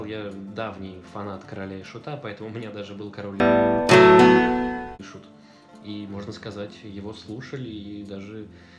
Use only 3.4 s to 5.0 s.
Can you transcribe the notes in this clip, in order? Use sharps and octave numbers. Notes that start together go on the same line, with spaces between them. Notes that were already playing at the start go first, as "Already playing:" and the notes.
Already playing: A2 G3 B3
A2 F#3 A3
B3